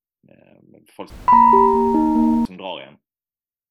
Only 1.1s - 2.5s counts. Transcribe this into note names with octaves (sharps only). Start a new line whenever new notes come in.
B5
A#3 A#5
G4
A#3
D#4
A#3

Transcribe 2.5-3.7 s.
som drar igen?